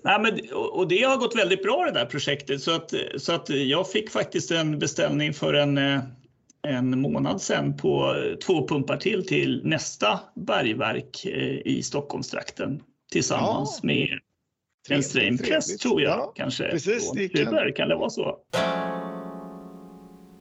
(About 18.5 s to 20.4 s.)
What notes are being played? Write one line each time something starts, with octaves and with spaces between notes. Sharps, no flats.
F3 F#3 G#3 A3 C#4 D5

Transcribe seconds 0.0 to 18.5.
Nej, men, och det har gått väldigt bra det där projektet så att, så att jag fick faktiskt en beställning för en en månad sedan på två pumpar till till nästa bergverk eh, i Stockholmstrakten tillsammans ja. med en strainpress tror jag ja, kanske. Precis, det kan, kan det vara så?